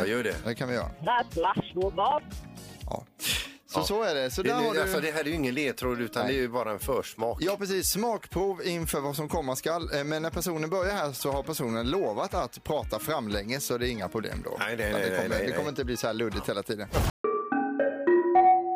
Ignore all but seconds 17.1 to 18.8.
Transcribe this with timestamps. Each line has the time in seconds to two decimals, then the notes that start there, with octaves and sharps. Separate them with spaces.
17.24 G#4
17.52 C#4
17.80 C#5
18.07 F4
18.35 F#5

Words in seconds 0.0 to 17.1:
Ja, gör det. Det kan vi göra. Så så är det. Så Det, där har det, alltså, du... det här är ju ingen ledtråd utan Nej. det är ju bara en försmak. Ja, precis. Smakprov inför vad som komma skall. Eh, Men när personen börjar här så har personen lovat att prata framlänges så det är inga problem då. Nej, nej, Utan nej, det, kommer, nej, nej, det kommer nej. inte bli så här luddigt hela tiden.